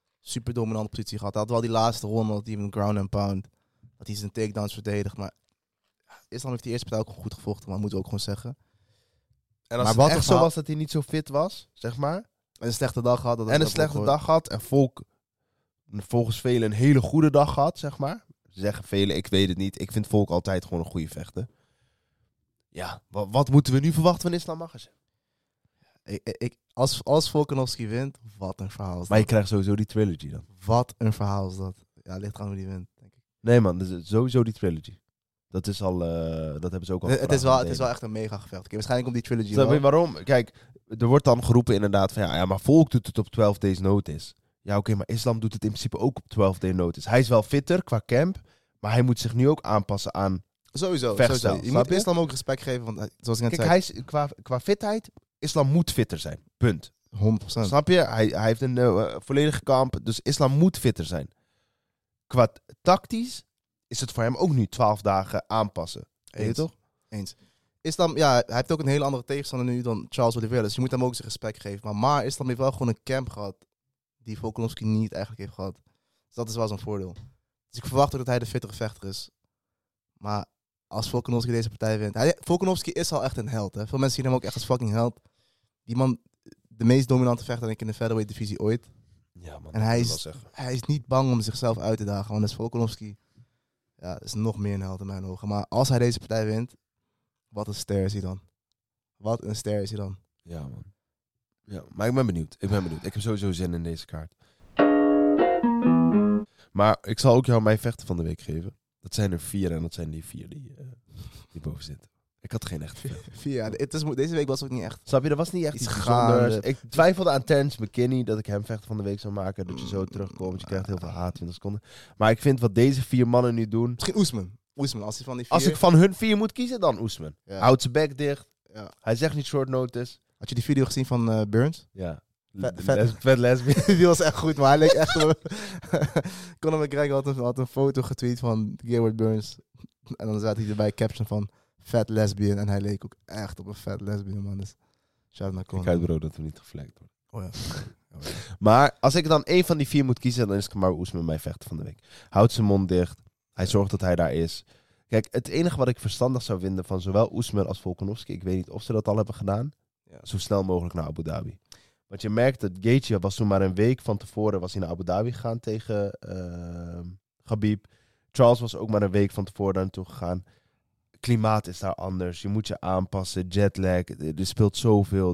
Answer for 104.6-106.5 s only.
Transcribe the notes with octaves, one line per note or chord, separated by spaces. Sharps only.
D4 G#4 B4 C#5 D#5 F5
E4 F#4 A#4 C5 F5
A#3
E3 B3
G#2 G#3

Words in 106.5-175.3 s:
Maar ik zal ook jou mijn vechter van de week geven. Dat zijn er vier en dat zijn die vier die, eh, die boven zitten. Ik had geen vechter. Vier, ja, het is, deze week was ook niet echt. Snap je, dat was niet echt Iets iets gaande. Ik twijfelde aan Terence McKinney dat ik hem vechter van de week zou maken. Dat je zo terugkomt. Je krijgt heel veel haat, 20 seconden. Maar ik vind wat deze vier mannen nu doen. Misschien Oesman. Oesman, als hij van die vier... Als ik van hun vier moet kiezen, dan Oesman. Ja. Houdt zijn bek dicht. Ja. Hij zegt niet short notice. Had je die video gezien van eh, Burns? Ja. Vet- Les- vet. vet lesbian. die was echt goed, maar hij leek echt... Conor McGregor had een, had een foto getweet van Gilbert Burns. En dan zat hij erbij caption van fat lesbian. En hij leek ook echt op een fat lesbian, man. Dus shout naar Ik Conor. uit bro dat we niet geflekt worden. Oh ja. Oh ja. Maar als ik dan één van die vier moet kiezen, dan is Kamaru Oesman mijn vechter van de week. Houdt zijn mond dicht. Hij zorgt dat hij daar is. Kijk, het enige wat ik verstandig zou vinden van zowel Oesman als Volkanovski, ik weet niet of ze dat al hebben gedaan, Ja. zo snel mogelijk naar Abu Dhabi. Want je merkt dat Gaethje was toen maar een week van tevoren was hij naar Abu Dhabi gegaan tegen uh. Charles was ook maar een week van tevoren daar naartoe gegaan. Klimaat is daar anders. Je moet je aanpassen. Jetlag. Er speelt zoveel.